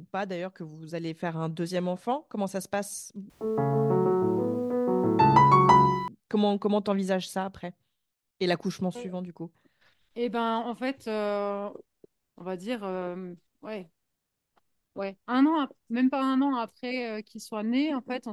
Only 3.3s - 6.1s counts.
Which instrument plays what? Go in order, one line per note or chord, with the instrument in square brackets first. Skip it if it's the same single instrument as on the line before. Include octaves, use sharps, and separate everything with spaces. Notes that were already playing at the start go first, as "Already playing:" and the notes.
[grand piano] A3
C#3
A3
F#3
F#3
A2
B3
B3
B3
F#3
A2
C#2 A5
C#2 B5
F#3 C#6
C#2 B5